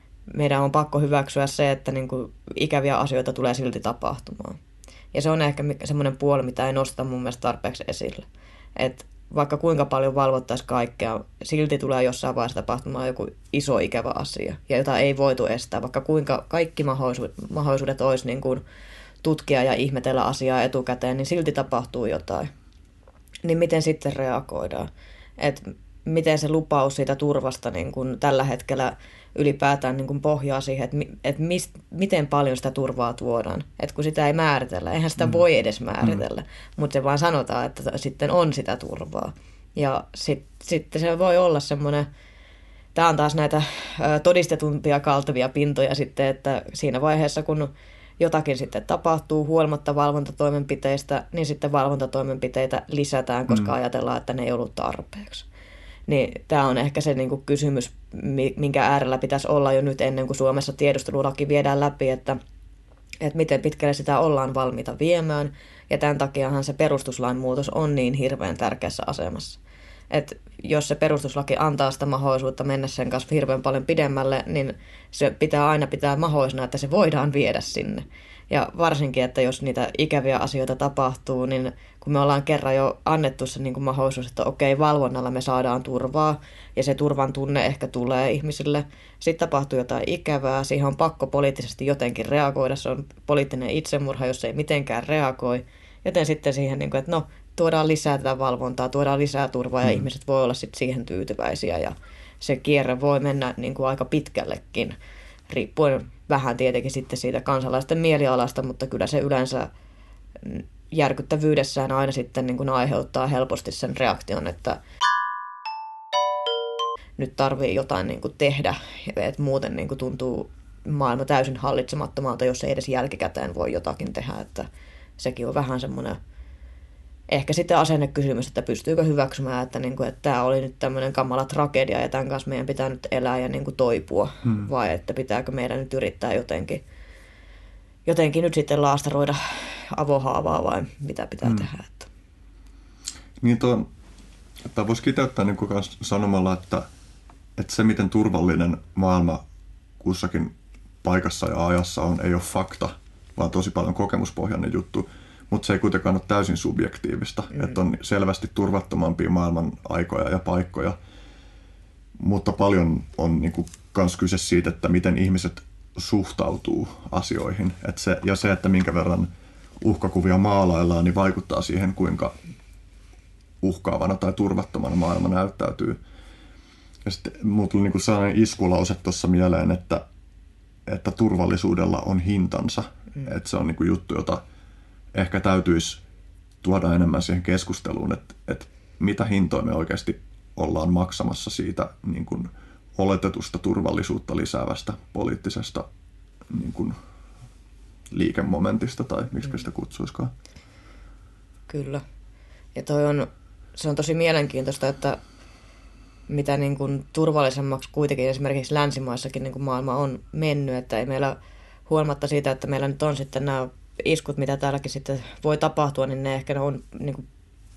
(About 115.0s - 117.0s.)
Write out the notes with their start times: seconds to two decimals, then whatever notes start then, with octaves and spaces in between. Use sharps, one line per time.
115.01 B5 C6 D6 F#6 G#6 A6
115.66 A5
116.13 D5 F#5 B5
116.46 A#4
116.79 C6